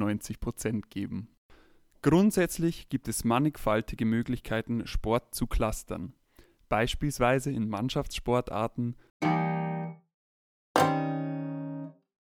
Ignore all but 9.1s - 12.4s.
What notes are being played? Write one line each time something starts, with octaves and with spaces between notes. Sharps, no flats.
E3 G3 A#3 D#4 C#7
D#3 G3 C4 C#4 D#4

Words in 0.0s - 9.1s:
90% geben. Grundsätzlich gibt es mannigfaltige Möglichkeiten, Sport zu clustern, beispielsweise in Mannschaftssportarten